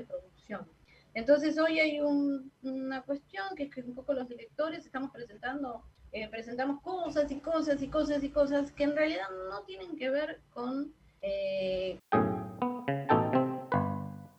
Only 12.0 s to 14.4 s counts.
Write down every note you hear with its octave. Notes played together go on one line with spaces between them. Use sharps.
B1 F#2 A2 G#4 G5
B3
C#3
A1 B2 D#4 A4 G5 A5
C3 C4
G1 B4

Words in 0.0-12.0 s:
producción. Entonces hoy hay una cuestión que es que un poco los directores estamos presentando, eh, presentamos cosas y cosas y cosas y cosas que en realidad no tienen que ver con eh,